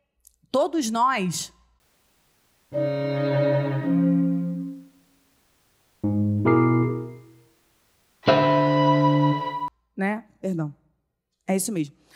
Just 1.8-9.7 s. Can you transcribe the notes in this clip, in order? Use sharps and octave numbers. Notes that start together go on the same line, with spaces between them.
C#3 D#4 D5
F3 C#4
G#2
B2 E4 G#4 A#4 D6 C7
D3 C5 E5 B5